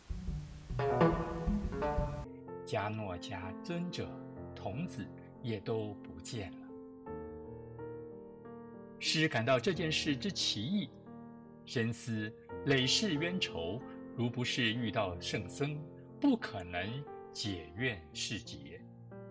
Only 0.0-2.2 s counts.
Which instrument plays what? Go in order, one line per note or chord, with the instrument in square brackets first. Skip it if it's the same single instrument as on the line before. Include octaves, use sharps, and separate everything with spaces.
[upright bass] F#3
D3
B2
C#3
B2
E3
E3
E3
G#3
F#3
C#3
D3
C#3